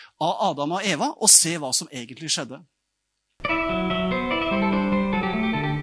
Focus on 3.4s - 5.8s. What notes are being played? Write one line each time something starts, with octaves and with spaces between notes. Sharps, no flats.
D5
E4 E5
F#3
F#3 E5
B3 C5
E4 D5
E5
G3 C5
A4
D4 C5
G3 C5
F#3 A4
G4
A3
G4
D3 A4
G4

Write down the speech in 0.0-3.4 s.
av Adam og Eva, og se hva som egentlig skjedde.